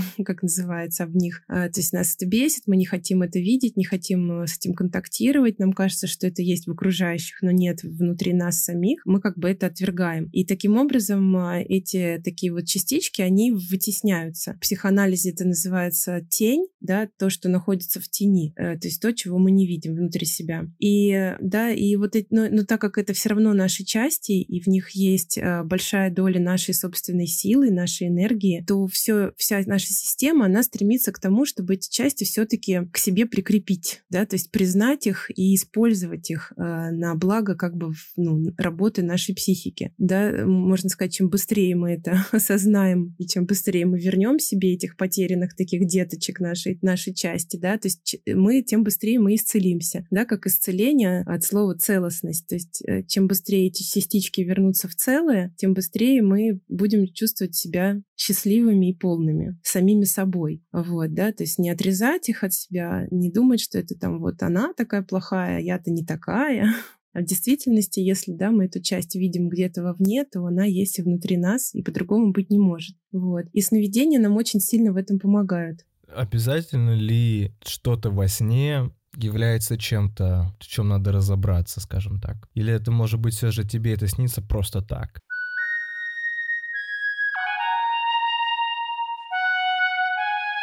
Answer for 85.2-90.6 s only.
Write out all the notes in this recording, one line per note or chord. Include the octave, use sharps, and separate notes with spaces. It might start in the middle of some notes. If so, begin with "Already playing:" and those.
F#6
A#6
G#6
F#5
G#5
A#5
F#5
G#5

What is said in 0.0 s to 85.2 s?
как называется, в них, а, то есть нас это бесит, мы не хотим это видеть, не хотим э, с этим контактировать, нам кажется, что это есть в окружающих, но нет внутри нас самих, мы как бы это отвергаем. И таким образом а, эти такие вот частички, они вытесняются. В психоанализе это называется тень, да, то, что находится в тени, э, то есть то, чего мы не видим внутри себя. И, да, и вот эти, но, но так как это все равно наши части, и в них есть э, большая доля нашей собственной силы, нашей энергии, то все, вся наша система, она стремится к тому, чтобы эти части все-таки к себе прикрепить, да, то есть признать их и использовать их э, на благо как бы ну, работы нашей психики. Да, можно сказать, чем быстрее мы это осознаем, и чем быстрее мы вернем себе этих потерянных таких деточек нашей, нашей части, да, то есть мы, тем быстрее мы исцелимся, да, как исцеление от слова целостность, то есть э, чем быстрее эти частички вернутся в целое, тем быстрее мы будем чувствовать себя счастливыми и полными, самими собой, вот, да, то есть не отрезать их от себя, не думать, что это там вот она такая плохая, я-то не такая, а в действительности, если да, мы эту часть видим где-то вовне, то она есть и внутри нас, и по-другому быть не может. Вот. И сновидения нам очень сильно в этом помогают. Обязательно ли что-то во сне является чем-то, в чем надо разобраться, скажем так? Или это может быть все же тебе это снится просто так?